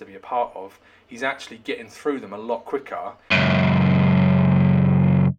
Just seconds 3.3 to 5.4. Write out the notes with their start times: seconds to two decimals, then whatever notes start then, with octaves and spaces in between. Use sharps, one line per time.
3.32 C#2 F#2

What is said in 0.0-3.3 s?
be a part of, he's actually getting through them a lot quicker